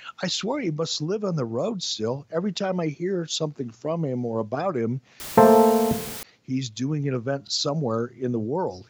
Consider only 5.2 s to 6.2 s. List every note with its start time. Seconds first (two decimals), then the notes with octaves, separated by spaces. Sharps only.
5.37 A3 A#3 A4 C5 A5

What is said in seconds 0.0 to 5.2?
I swear he must live on the road still. Every time I hear something from him or about him,